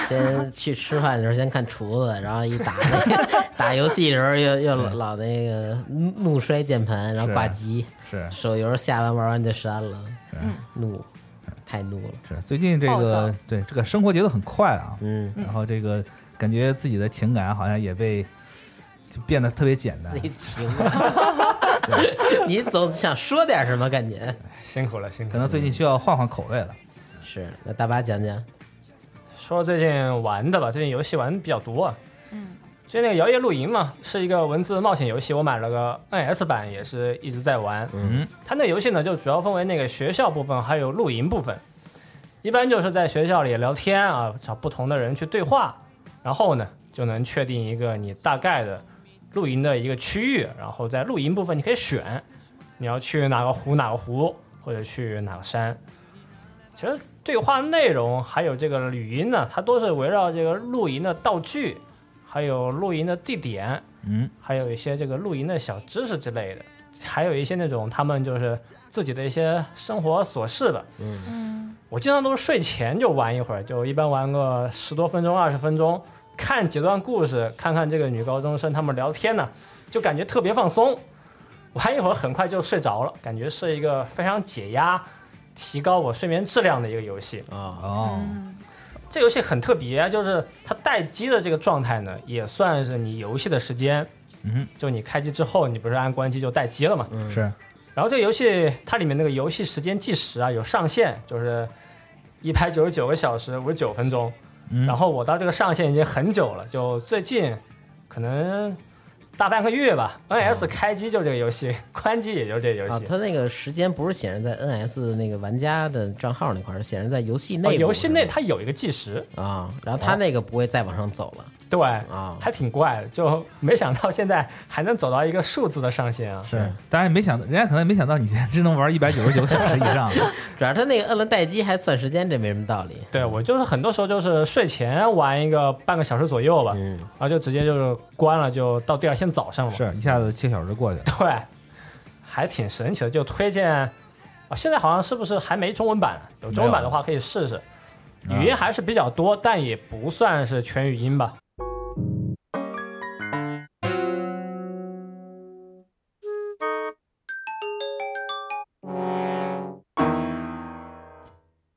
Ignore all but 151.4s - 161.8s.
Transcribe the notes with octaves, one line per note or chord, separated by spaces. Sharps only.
G1 F4 F#4 B4 G#5 C#6
F#2 A#2 C#3 F3 G3 D#4
G3 A#3 C#4 D#5
D6 G#6
B5 A#6
G#2 F#6 C7
D3 F5 B5 A#6
F#3 C4 F4
G#4
D#4 A4 D#5 C#6
G6
A5
G#4
C#5
G5
G6
D6
G#5
G2 C#3 F#3
E2 D#3 E4 C#6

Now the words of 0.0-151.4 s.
先去吃饭的时候先看厨子，然后一打那个 打游戏的时候又又老老那个怒怒摔键盘，然后是。挂机，是。手游下完玩完就删了，嗯怒，太怒了。是，最近这个对这个生活节奏很快啊，嗯，然后这个感觉自己的情感好像也被就变得特别简单自。己情啊，你总想说点什么，感觉辛苦了，辛苦了。可能最近需要换换口味了。是。那大巴讲讲，说最近玩的吧，最近游戏玩比较多啊。所以那个摇曳露营嘛，是一个文字冒险游戏，我买了个 NS 版，也是一直在玩。嗯，它那游戏呢，就主要分为那个学校部分，还有露营部分。一般就是在学校里聊天啊，找不同的人去对话，然后呢，就能确定一个你大概的露营的一个区域，然后在露营部分你可以选你要去哪个湖哪个湖，或者去哪个山。其实对话内容还有这个语音呢，它都是围绕这个露营的道具，还有露营的地点，嗯，还有一些这个露营的小知识之类的，还有一些那种他们就是自己的一些生活琐事的。嗯，我经常都是睡前就玩一会儿，就一般玩个十多分钟、二十分钟，看几段故事，看看这个女高中生他们聊天呢，就感觉特别放松。玩一会儿很快就睡着了，感觉是一个非常解压、提高我睡眠质量的一个游戏。啊，哦，嗯这游戏很特别，就是它待机的这个状态呢，也算是你游戏的时间。嗯，就你开机之后，你不是按关机就待机了嘛？嗯是，然后这个游戏它里面那个游戏时间计时啊有上限，就是一百九十九个小时五十九分钟。嗯然后我到这个上限已经很久了，就最近可能大半个月吧。NS 开机就这个游戏， 关机也就这个游啊，戏。它那个时间不是显示在 NS 那个玩家的账号那块儿，是显示在游戏内哦，游戏内它有一个计时，啊，然后它那个不会再往上走了对，啊。还挺怪的，就没想到现在还能走到一个数字的上限啊。是，当然没想到，人家可能也没想到你现在 只能玩一百九十九个小时以上。主要他那个摁了待机还算时间，这没什么道理。对我就是很多时候就是睡前玩一个半个小时左右吧，嗯，然后就直接就是关了，就到第二天早上了。是一下子七个小时过去了。对，还挺神奇的，就推荐啊。现在好像是不是还没中文版？有中文版的话可以试试。语音还是比较多，但也不算是全语音吧。